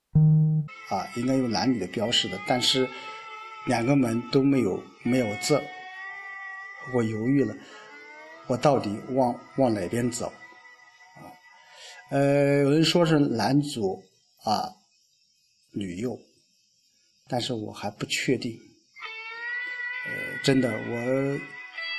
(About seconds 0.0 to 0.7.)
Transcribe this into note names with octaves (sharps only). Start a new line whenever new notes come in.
D#3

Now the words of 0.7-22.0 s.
啊，应该有男女的标识的，但是两个门都没有没有字。我犹豫了，我到底往往哪边走？啊，呃，有人说是男左啊，女右，但是我还不确定。呃，真的，我